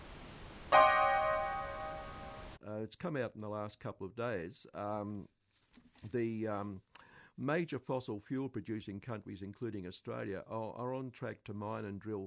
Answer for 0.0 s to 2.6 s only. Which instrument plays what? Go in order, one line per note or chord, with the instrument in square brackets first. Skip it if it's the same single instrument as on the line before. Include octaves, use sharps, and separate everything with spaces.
[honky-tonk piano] C#5 D#5 F#5 G5 C6 D6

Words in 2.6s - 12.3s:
Uh, it's come out in the last couple of days. Um, the um, major fossil fuel producing countries, including Australia, are, are on track to mine and drill